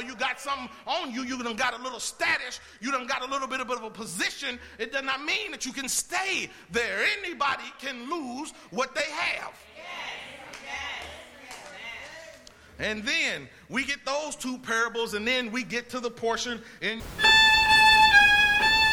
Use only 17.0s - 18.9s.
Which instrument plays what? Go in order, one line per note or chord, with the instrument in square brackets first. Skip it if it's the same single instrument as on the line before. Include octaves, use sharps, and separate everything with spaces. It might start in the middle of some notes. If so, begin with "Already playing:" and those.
[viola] A5
A5
G#5
A5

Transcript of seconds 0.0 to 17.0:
or you got something on you, you done got a little status, you done got a little bit of a position, it does not mean that you can stay there. Anybody can lose what they have. And then we get those two parables, and then we get to the portion in